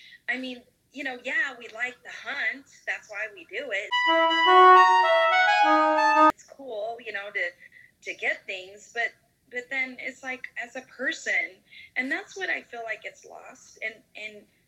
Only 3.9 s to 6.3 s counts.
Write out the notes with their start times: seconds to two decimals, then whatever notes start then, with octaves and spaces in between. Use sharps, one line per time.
3.92 B5
4.08 E4
4.29 B5
4.47 F#4
4.75 A#5
5.03 E5
5.32 F#5
5.47 G#5
5.64 D#4
5.97 A5
6.15 D#4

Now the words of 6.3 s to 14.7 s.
It's cool, you know, to to get things, but but then it's like as a person, and that's what I feel like it's lost. And and